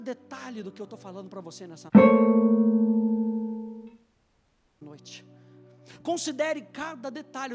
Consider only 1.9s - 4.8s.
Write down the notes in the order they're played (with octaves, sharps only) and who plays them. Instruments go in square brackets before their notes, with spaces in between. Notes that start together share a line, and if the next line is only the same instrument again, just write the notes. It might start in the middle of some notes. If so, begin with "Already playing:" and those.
[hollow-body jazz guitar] A3 A#3 C5 C#5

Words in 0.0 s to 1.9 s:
detalhe do que eu estou falando para você nessa